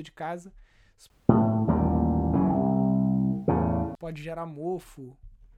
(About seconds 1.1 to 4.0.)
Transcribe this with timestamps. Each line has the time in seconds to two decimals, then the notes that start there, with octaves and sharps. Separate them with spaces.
1.29 A2
1.68 A1 D#2 A#2 G3
2.33 F#1 F#2 C#3 E3
2.50 C2
3.48 E2 A2 C#3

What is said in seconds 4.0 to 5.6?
pode gerar mofo,